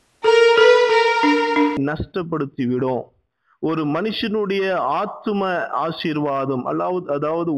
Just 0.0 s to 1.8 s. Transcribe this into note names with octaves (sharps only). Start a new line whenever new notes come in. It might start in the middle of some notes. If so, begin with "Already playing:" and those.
A4 A#4
A4 B4
A4 A#4
D4
D4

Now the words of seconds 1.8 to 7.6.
நஷ்டப்படுத்தி விடும் ஒரு மனுஷனுடைய ஆத்தும ஆசீர்வாதம் அதாவது அதாவது